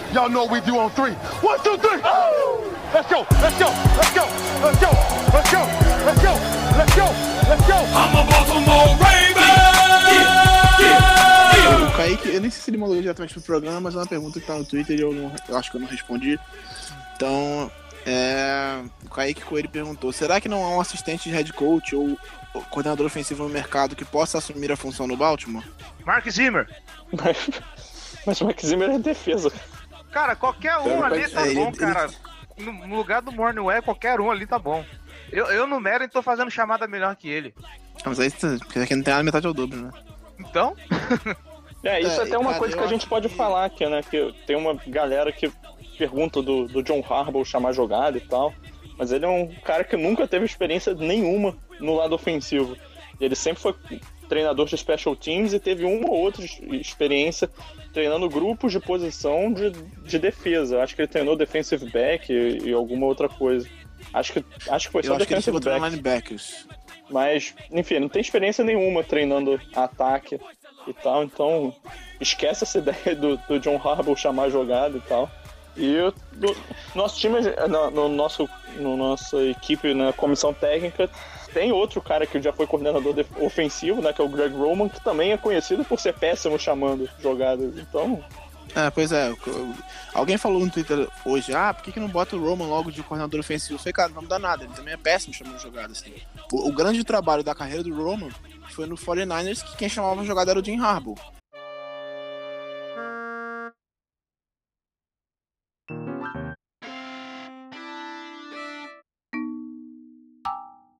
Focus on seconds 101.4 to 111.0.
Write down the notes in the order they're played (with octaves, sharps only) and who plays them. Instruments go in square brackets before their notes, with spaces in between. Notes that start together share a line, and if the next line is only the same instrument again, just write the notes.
[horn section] C#3 D5
[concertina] A#3
[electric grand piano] A#2 D#3 E7
B3 C#4 F4 G4
A5 B5 D6 E6 F6 G6
D#2 C3 C#5
[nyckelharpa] C4 [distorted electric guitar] E4 F5
[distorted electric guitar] D4 [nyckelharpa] E4
[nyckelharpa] D5 E5
[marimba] B3 D#4
G5 G#5 A#5 D6 E6